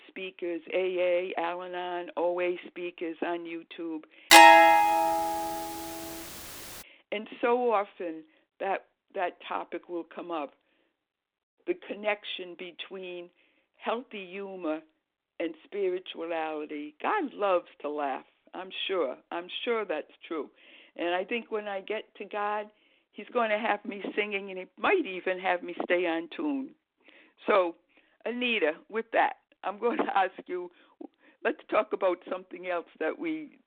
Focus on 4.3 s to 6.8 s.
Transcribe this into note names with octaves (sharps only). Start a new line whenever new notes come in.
E4 G#4 E5 A#5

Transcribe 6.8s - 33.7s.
and so often that that topic will come up. The connection between healthy humor and spirituality. God loves to laugh. I'm sure. I'm sure that's true. And I think when I get to God, He's going to have me singing, and He might even have me stay on tune. So, Anita, with that, I'm going to ask you. Let's talk about something else that we